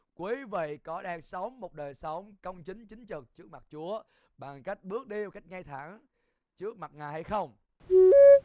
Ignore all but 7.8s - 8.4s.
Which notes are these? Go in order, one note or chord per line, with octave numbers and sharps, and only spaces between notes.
F#4
C#5